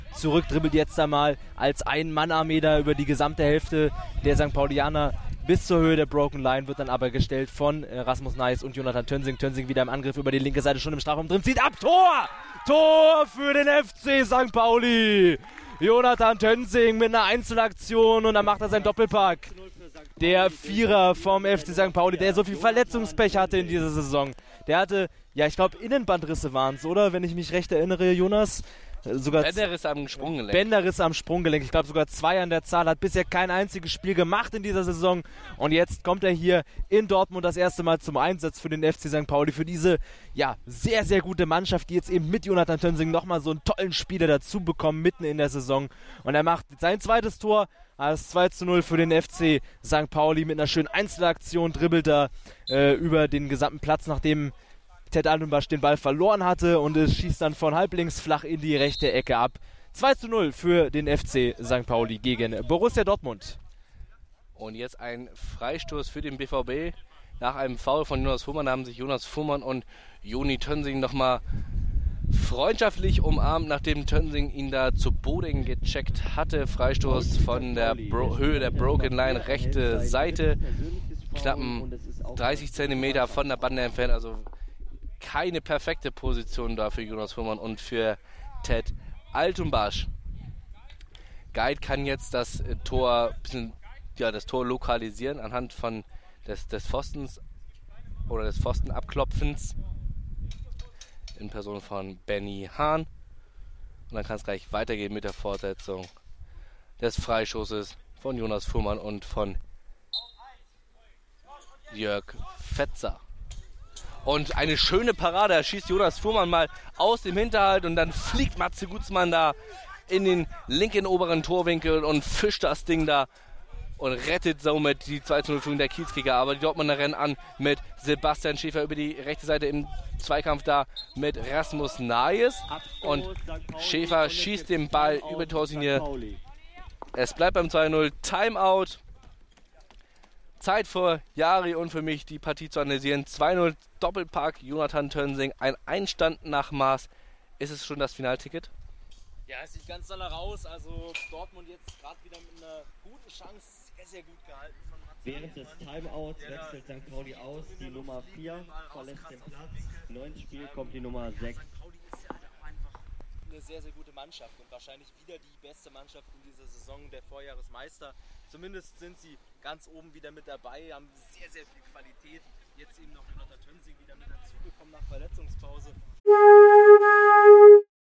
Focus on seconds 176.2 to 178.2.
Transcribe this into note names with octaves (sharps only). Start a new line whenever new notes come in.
G#4
G#4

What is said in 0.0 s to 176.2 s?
zurück, dribbelt jetzt einmal als Ein-Mann-Armee da über die gesamte Hälfte der St. Paulianer bis zur Höhe der Broken Line, wird dann aber gestellt von äh, Rasmus Neis und Jonathan Tönsing. Tönsing wieder im Angriff über die linke Seite, schon im Strafraum drin, zieht ab, Tor! Tor für den FC St. Pauli! Jonathan Tönsing mit einer Einzelaktion und dann macht er seinen Doppelpack. Der Vierer vom FC St. Pauli, der so viel Verletzungspech hatte in dieser Saison. Der hatte, ja, ich glaube, Innenbandrisse waren es, oder? Wenn ich mich recht erinnere, Jonas. Sogar Bänderriss am Sprunggelenk. Bänderriss am Sprunggelenk. Ich glaube sogar zwei an der Zahl. Hat bisher kein einziges Spiel gemacht in dieser Saison. Und jetzt kommt er hier in Dortmund das erste Mal zum Einsatz für den FC St. Pauli. Für diese, ja, sehr, sehr gute Mannschaft, die jetzt eben mit Jonathan Tönsing nochmal so einen tollen Spieler dazu bekommen, mitten in der Saison. Und er macht sein zweites Tor. Das 2 zu 0 für den FC St. Pauli mit einer schönen Einzelaktion. Dribbelt er äh, über den gesamten Platz, nachdem Ted Altenbasch den Ball verloren hatte und es schießt dann von halblinks flach in die rechte Ecke ab. 2 zu 0 für den FC St. Pauli gegen Borussia Dortmund. Und jetzt ein Freistoß für den BVB. Nach einem Foul von Jonas Fuhrmann haben sich Jonas Fuhrmann und Joni Tönsing nochmal freundschaftlich umarmt, nachdem Tönsing ihn da zu Boden gecheckt hatte. Freistoß von der Bro Höhe der Broken Line, rechte Seite, knappen 30 Zentimeter von der Bande entfernt, also keine perfekte Position da für Jonas Fuhrmann und für Ted Altumbasch. Guide kann jetzt das äh, Tor, ja, das Tor lokalisieren anhand von des, des Pfostens oder des Pfostenabklopfens in Person von Benny Hahn. Und dann kann es gleich weitergehen mit der Fortsetzung des Freischusses von Jonas Fuhrmann und von Jörg Fetzer. Und eine schöne Parade. Da schießt Jonas Fuhrmann mal aus dem Hinterhalt und dann fliegt Matze Gutzmann da in den linken oberen Torwinkel und fischt das Ding da und rettet somit die 2 0 Führung der Kiezkicker. Aber die Dortmunder rennen an mit Sebastian Schäfer über die rechte Seite im Zweikampf da mit Rasmus Nayes. Und Schäfer schießt den Ball über die Torlinie. Es bleibt beim 2-0. Timeout Zeit für Jari und für mich, die Partie zu analysieren. 2-0 Doppelpack, Jonathan Tönsing, ein Einstand nach Maß. Ist es schon das Finalticket? Ja, es sieht ganz danach aus. Also Dortmund jetzt gerade wieder mit einer guten Chance sehr, sehr gut gehalten von Mats Während des Timeouts wechselt St. Pauli aus. Die Nummer 4 verlässt den Platz. Neun Spiel kommt die Nummer 6. Pauli ist ja halt auch einfach eine sehr, sehr gute Mannschaft und wahrscheinlich wieder die beste Mannschaft in dieser Saison der Vorjahresmeister. Zumindest sind sie ganz oben wieder mit dabei, haben sehr, sehr viel Qualität. Jetzt eben noch Jonathan Tönsing wieder mit dazugekommen nach Verletzungspause.